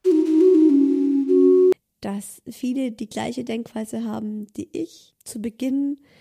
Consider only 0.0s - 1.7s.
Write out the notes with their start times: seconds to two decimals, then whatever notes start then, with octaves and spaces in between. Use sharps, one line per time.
0.05 F#4
0.11 D#4
0.25 D#4
0.41 F#4
0.55 D#4
0.70 C#4
1.28 F#4